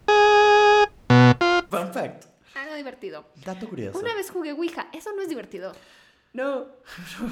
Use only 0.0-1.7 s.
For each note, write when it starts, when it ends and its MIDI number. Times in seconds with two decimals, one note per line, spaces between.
0.08 0.84 68
1.10 1.32 47
1.41 1.59 65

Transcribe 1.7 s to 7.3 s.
Fun fact. Algo divertido. Dato curioso. Una vez jugué Ouija. Eso no es divertido. No.